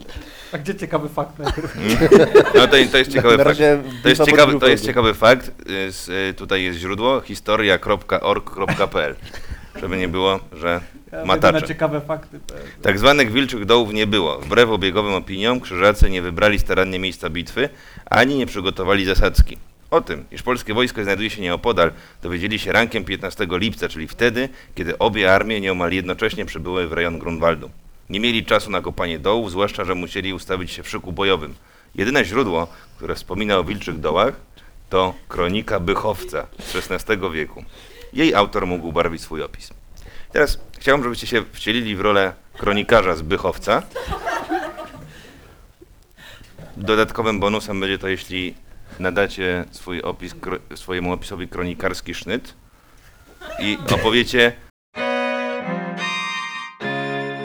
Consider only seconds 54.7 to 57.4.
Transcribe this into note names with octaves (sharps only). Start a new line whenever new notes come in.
B3 B4 C#5 D#5 F#5 F#6
F3 G3 C4
A#5 C6 D6 D#6 G6
C#3 G#3 F4 A6